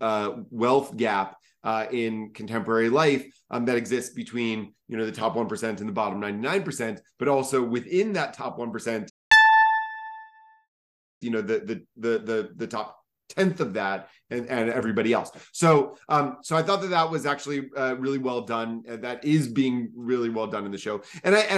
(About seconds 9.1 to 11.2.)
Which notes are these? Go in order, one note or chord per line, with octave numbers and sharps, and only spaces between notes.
A5 A6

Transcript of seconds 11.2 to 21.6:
you know, the the the the the top tenth of that and, and everybody else. So um, so I thought that that was actually uh, really well done. Uh, that is being really well done in the show, and I and